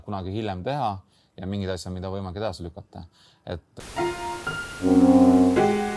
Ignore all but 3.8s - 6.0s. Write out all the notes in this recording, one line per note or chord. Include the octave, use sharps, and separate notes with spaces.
F4 F5 A#5
F6
F#2 C4
G#3 F#4 G4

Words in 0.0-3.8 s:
kunagi hiljem teha ja mingid asjad, mida võimalik edasi lükata. et